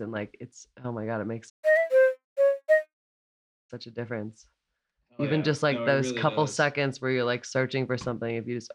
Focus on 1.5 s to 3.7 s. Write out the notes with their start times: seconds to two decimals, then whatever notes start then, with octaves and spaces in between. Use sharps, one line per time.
1.65 D#5
1.76 E5
1.92 C5
2.38 C#5
2.69 D#5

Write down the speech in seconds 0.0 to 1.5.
And like it's oh my god, it makes